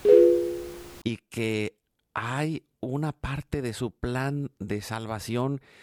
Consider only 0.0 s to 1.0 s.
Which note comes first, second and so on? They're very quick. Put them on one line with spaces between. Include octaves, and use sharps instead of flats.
G#4 B4 F4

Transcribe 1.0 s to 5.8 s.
y que hay una parte de su plan de salvación